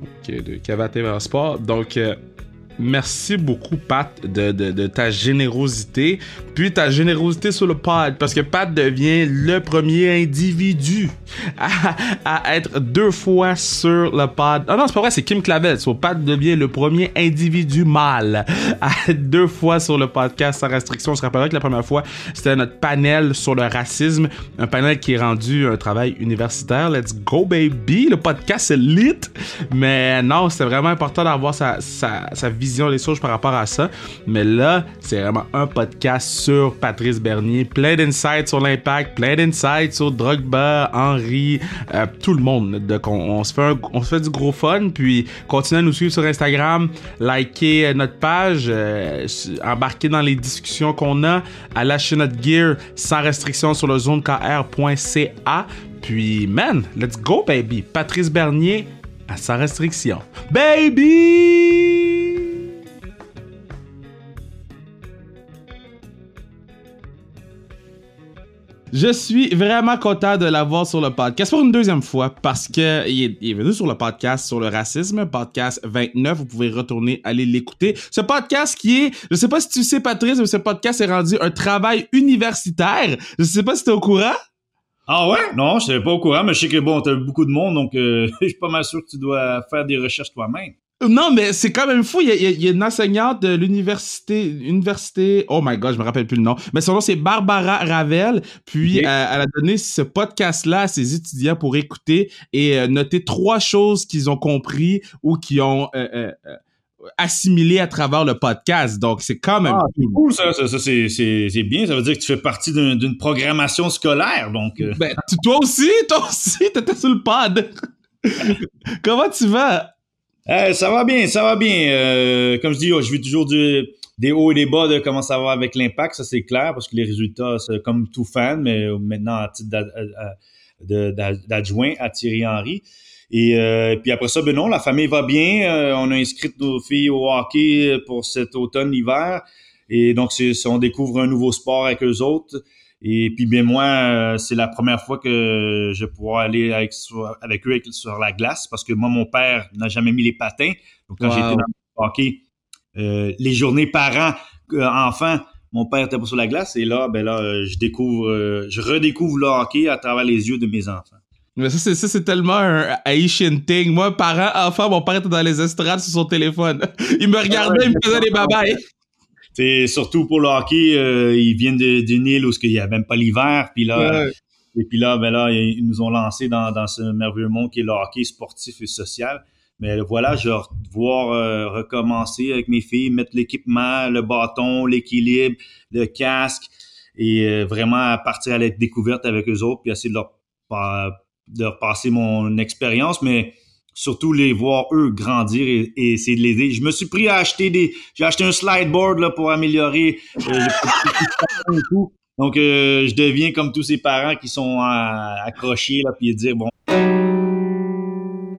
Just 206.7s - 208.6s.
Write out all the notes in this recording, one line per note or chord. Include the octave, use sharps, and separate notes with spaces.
F#3 G3 D#4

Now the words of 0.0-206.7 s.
qui avait à TVA Sport. Donc euh, merci beaucoup, Pat, de, de, ta générosité. Puis ta générosité sur le pod, parce que Pat devient le premier individu à, être deux fois sur le pod. Ah non, c'est pas vrai, c'est Kim Clavel. So, Pat devient le premier individu mâle à être deux fois sur le podcast sans restriction. On se rappellera que la première fois, c'était notre panel sur le racisme. Un panel qui est rendu un travail universitaire. Let's go, baby! Le podcast, c'est lit! Mais non, c'était vraiment important d'avoir sa, sa, sa vision les choses par rapport à ça. Mais là, c'est vraiment un podcast sur Patrice Bernier. Plein d'insights sur l'impact, plein d'insights sur Drogba, Henry, euh, tout le monde. Donc, on, se fait on se fait du gros fun. Puis, continuez à nous suivre sur Instagram, likez euh, notre page, euh, embarquez dans les discussions qu'on a, à lâcher notre gear sans restriction sur le zonekr.ca. Puis, man, let's go, baby. Patrice Bernier, à sans restriction. Baby! Je suis vraiment content de l'avoir sur le podcast pour une deuxième fois parce que il est, venu sur le podcast sur le racisme, podcast 29. Vous pouvez retourner aller l'écouter. Ce podcast qui est, je sais pas si tu sais Patrice, mais ce podcast est rendu un travail universitaire. Je sais pas si tu es au courant. Ah ouais? Non, je n'étais pas au courant, mais je sais que bon, t'as beaucoup de monde, donc euh, je suis pas mal sûr que tu dois faire des recherches toi-même. Non, mais c'est quand même fou. Il y a, une enseignante de l'université, université, oh my god, je me rappelle plus le nom. Mais son nom c'est Barbara Ravel. Puis euh, elle a donné ce podcast-là à ses étudiants pour écouter et euh, noter trois choses qu'ils ont compris ou qui ont euh, assimilé à travers le podcast. Donc c'est quand même ah, cool. ça. Ça, c'est bien. Ça veut dire que tu fais partie d'une programmation scolaire. Donc. Ben, toi aussi, toi aussi, t'étais sur le pod. Comment tu vas? Euh, ça va bien, ça va bien. Euh, comme je dis, oh, je vis toujours des hauts et des bas de comment ça va avec l'impact, ça c'est clair, parce que les résultats, c'est comme tout fan, mais maintenant à titre d'adjoint à Thierry Henry. Et euh, puis après ça, ben non, la famille va bien. on a inscrit nos filles au hockey pour cet automne-hiver. Et donc, on découvre un nouveau sport avec eux autres. Et puis bien moi, euh, c'est la première fois que je pourrais aller avec, avec eux sur la glace parce que moi, mon père n'a jamais mis les patins. Donc quand j'étais dans le hockey, euh, les journées parents, euh, enfants, mon père était pas sur la glace et là, ben là, je découvre, je redécouvre le hockey à travers les yeux de mes enfants. Mais ça, c'est, ça, c'est tellement un Haitian thing. Moi, parent, enfant, mon père était dans les estrades sur son téléphone. Il me regardait, il me faisait des babayes. C'est surtout pour le hockey, euh, ils viennent d'une île où il y a même pas l'hiver, puis là, et puis là, ben là, ils nous ont lancé dans, dans ce merveilleux monde qui est le hockey sportif et social. Mais voilà, je vais devoir euh, recommencer avec mes filles, mettre l'équipement, le bâton, l'équilibre, le casque, et euh, vraiment partir à la découverte avec eux autres, puis essayer de leur, de leur passer mon expérience. Mais surtout les voir eux grandir et, essayer de les aider. Je me suis pris à acheter des, j'ai acheté un slideboard là pour améliorer. Euh, Donc euh, je deviens comme tous ces parents qui sont accrochés là puis dire bon